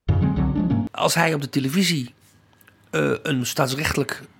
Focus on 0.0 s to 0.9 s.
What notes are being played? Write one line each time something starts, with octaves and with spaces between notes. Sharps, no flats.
F2 G#2 C#3
D3 F#3 G#3 C4
C2 D3 F#3 C4
F3 G#3 D4
G#2 C3 A#3 C#4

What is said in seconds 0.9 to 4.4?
als hij op de televisie eh, een staatsrechtelijk